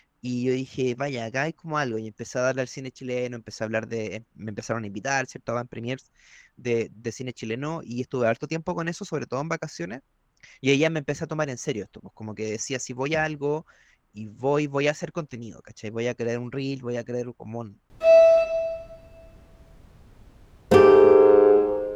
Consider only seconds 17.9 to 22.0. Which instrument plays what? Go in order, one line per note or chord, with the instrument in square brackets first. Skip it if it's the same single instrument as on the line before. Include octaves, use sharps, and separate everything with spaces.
[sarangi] E5
[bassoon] G#2 [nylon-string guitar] A3 G4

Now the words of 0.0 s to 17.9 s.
Y yo dije, vaya, acá hay como algo. Y empecé a darle al cine chileno, empecé a hablar de, me empezaron a invitar, ¿cierto? Van premiers de, de, cine chileno y estuve harto tiempo con eso, sobre todo en vacaciones. Y ella me empecé a tomar en serio esto, pues como que decía, si voy a algo y voy, voy a hacer contenido, ¿cachai? Voy a crear un reel, voy a crear como